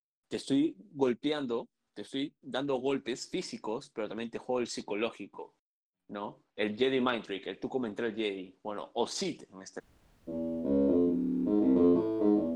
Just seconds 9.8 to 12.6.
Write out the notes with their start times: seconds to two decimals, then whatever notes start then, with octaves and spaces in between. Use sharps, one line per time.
10.27 E2
10.64 C#2
10.89 F2
11.07 D1
11.46 G#2
11.61 C2
11.76 F2
11.95 A2
12.20 G#2
12.36 E2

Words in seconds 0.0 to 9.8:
te estoy golpeando, te estoy dando golpes físicos, pero también te juego el psicológico, ¿no? El Jedi Mind Trick, el tú como entrar el Jedi, bueno, o Sith en este